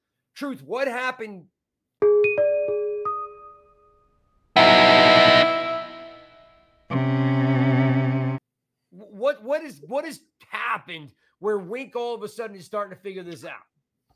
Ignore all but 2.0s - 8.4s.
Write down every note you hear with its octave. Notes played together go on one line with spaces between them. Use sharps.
G#4
D#7
D5
G#4
D#6
B3 D#4 E4
C3 C#4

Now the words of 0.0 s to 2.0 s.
Truth. What happened?